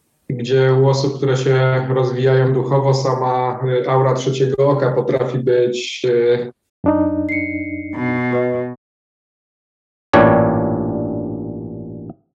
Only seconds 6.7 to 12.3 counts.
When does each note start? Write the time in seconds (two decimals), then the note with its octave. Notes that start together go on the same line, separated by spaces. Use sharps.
6.84 F#2 D4 D#4
7.29 C7 C#7
7.95 B2
8.31 F#4 B4 D#5
10.13 A1 G2 A#2 G3 D4 C#5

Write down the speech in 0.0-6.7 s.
gdzie u osób, które się rozwijają duchowo, sama y, aura trzeciego oka potrafi być y,